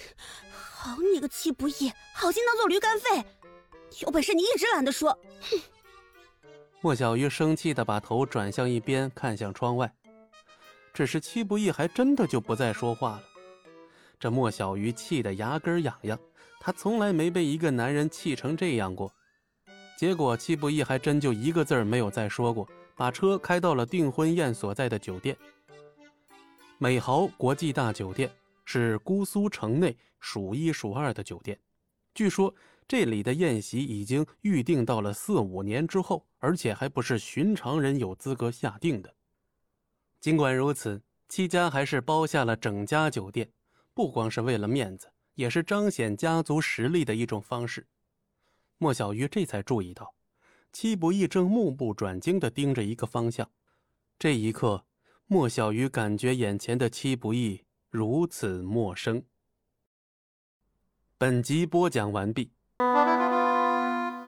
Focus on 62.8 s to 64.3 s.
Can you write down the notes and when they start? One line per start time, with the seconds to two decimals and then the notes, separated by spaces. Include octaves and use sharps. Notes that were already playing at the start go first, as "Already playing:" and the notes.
Already playing: B3
62.94 D4
63.06 E4
63.19 F4
63.31 F4